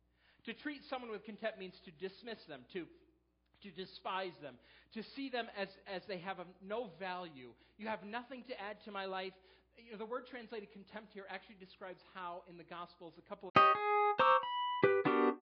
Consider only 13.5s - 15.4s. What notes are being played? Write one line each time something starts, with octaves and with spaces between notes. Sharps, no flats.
G4 C#5 D#5
G#4
C5 A#5 C#6 D6 E6
B5
G4 B4
B3 D4 F#4 G4 A#4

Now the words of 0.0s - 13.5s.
To treat someone with contempt means to dismiss them, to, to despise them, to see them as, as they have no value. You have nothing to add to my life. You know, the word translated contempt here actually describes how, in the Gospels, a couple